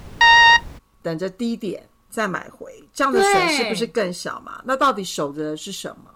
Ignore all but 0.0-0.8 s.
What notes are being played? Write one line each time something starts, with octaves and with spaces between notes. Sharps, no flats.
A#5